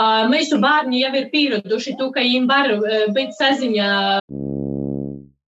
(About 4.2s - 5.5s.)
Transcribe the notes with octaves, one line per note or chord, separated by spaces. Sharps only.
C#2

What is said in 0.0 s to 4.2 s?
mūsu bērni jau ir pieraduši to, ka viņi var būt saziņā